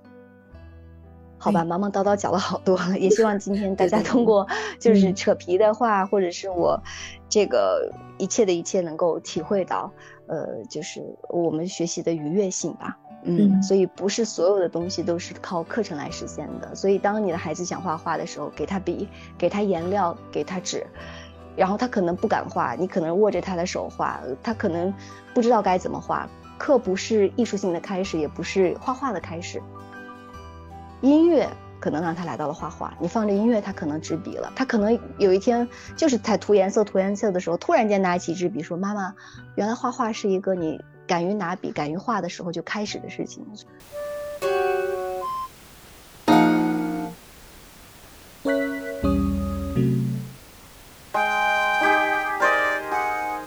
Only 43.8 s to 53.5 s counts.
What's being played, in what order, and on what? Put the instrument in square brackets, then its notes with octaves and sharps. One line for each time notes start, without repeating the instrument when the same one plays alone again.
[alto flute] D5
[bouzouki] F#3 F#4 [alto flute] G4
[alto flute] C6
[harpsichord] A#1 F3 F#5 [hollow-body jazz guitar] D#4
[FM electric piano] C#4 A#4 C#5 E5 F#6 B6
B1 E2 G3 C#4 C#5 D#6
C3 F#3 A3
[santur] G#3 [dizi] G5
[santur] D#4 G4 G#4
[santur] A#4 C5 D#5 [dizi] D5
[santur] G#4 [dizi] F#5